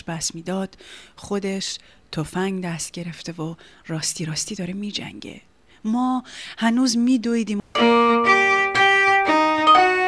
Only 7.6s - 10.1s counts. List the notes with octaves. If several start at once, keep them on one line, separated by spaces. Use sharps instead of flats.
A#3 D5
G4
G4 G5
D#4
D#5
F#4 F#5